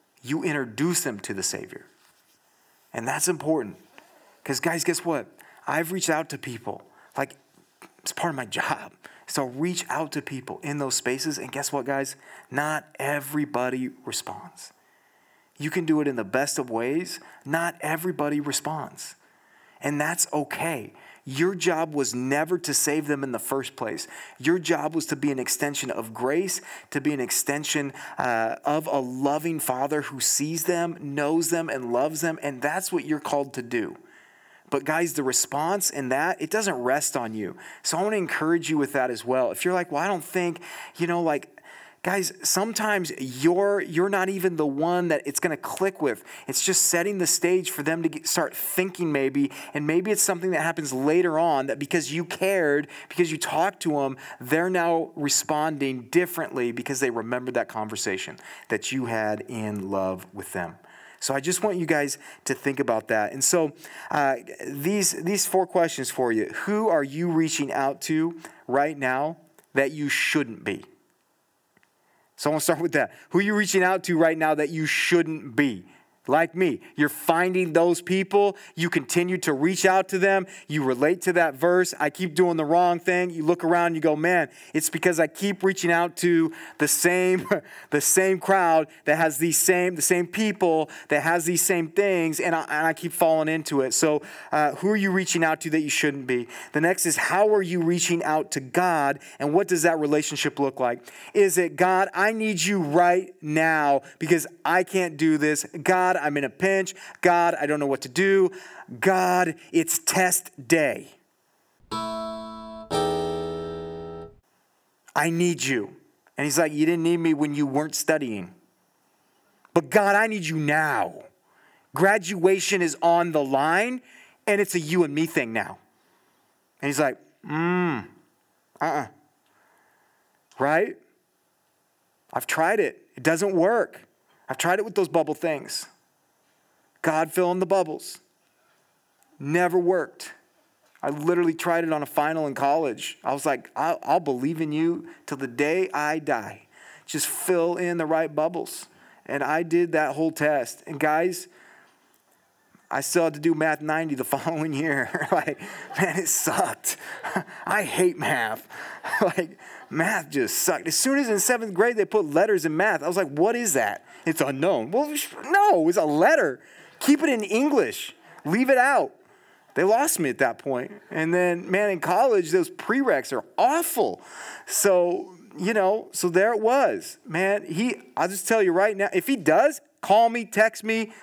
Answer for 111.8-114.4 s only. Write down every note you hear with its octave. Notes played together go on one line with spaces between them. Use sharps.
A3 E4
E2 D#4 A4 G5 D6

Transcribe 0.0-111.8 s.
You introduce them to the savior. And that's important. Cuz guys, guess what? I've reached out to people. Like it's part of my job. So reach out to people in those spaces and guess what guys? Not everybody responds. You can do it in the best of ways. Not everybody responds and that's okay. Your job was never to save them in the first place. Your job was to be an extension of grace, to be an extension uh, of a loving Father who sees them, knows them, and loves them. And that's what you're called to do. But, guys, the response in that, it doesn't rest on you. So, I want to encourage you with that as well. If you're like, well, I don't think, you know, like, Guys, sometimes you're you're not even the one that it's going to click with. It's just setting the stage for them to get, start thinking maybe, and maybe it's something that happens later on that because you cared, because you talked to them, they're now responding differently because they remembered that conversation that you had in love with them. So I just want you guys to think about that. And so uh, these these four questions for you: Who are you reaching out to right now that you shouldn't be? So I want to start with that. Who are you reaching out to right now that you shouldn't be? Like me. You're finding those people. You continue to reach out to them. You relate to that verse. I keep doing the wrong thing. You look around, you go, man, it's because I keep reaching out to the same, the same crowd that has these same, the same people that has these same things, and I, and I keep falling into it. So, uh, who are you reaching out to that you shouldn't be? The next is how are you reaching out to God, and what does that relationship look like? Is it God? I need you right now because I can't do this. God God, I'm in a pinch. God, I don't know what to do. God, it's test day.